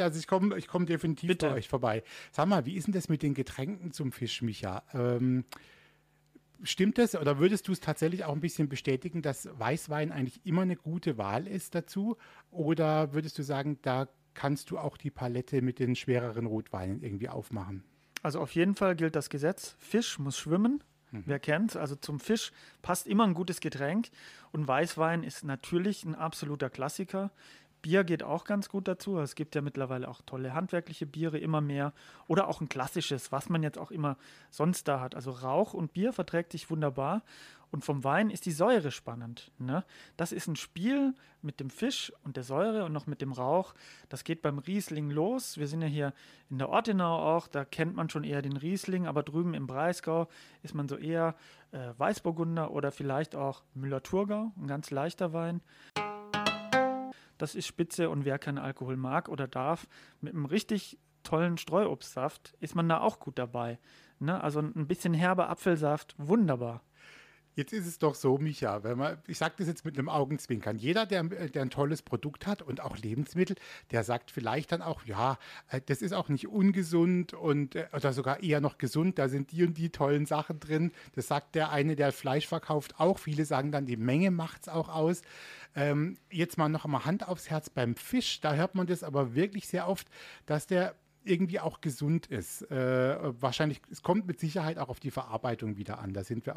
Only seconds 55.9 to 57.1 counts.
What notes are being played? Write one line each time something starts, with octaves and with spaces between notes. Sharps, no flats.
G#3
G#3
E5
C4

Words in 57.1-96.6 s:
Das ist spitze und wer keinen Alkohol mag oder darf, mit einem richtig tollen Streuobstsaft ist man da auch gut dabei. Ne? Also ein bisschen herber Apfelsaft, wunderbar. Jetzt ist es doch so, Micha, wenn man, ich sage das jetzt mit einem Augenzwinkern, jeder, der, der, ein tolles Produkt hat und auch Lebensmittel, der sagt vielleicht dann auch, ja, äh, das ist auch nicht ungesund und äh, oder sogar eher noch gesund, da sind die und die tollen Sachen drin. Das sagt der eine, der Fleisch verkauft, auch. Viele sagen dann, die Menge macht es auch aus. Ähm, jetzt mal noch einmal Hand aufs Herz beim Fisch, da hört man das aber wirklich sehr oft, dass der irgendwie auch gesund ist. Äh, wahrscheinlich, es kommt mit Sicherheit auch auf die Verarbeitung wieder an, da sind wir